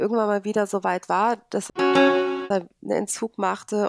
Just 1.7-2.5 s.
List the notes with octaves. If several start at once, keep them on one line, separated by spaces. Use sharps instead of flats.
C#4 F#4
C#4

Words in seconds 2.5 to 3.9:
er einen Entzug machte